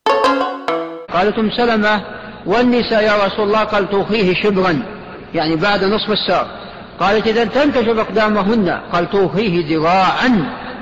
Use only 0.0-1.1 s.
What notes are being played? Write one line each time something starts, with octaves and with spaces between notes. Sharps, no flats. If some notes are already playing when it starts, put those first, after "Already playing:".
A4 C#5
C#4 C5
F#4
E3